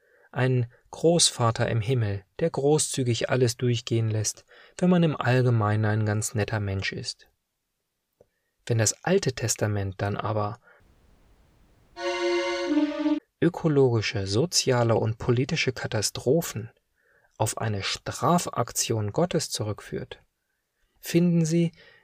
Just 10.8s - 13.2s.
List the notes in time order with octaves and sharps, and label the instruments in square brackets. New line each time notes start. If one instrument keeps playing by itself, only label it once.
[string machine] F4 C#5 A#5 F#6 C7
D4 D#4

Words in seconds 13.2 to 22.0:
ökologische, soziale und politische Katastrophen auf eine Strafaktion Gottes zurückführt, finden Sie,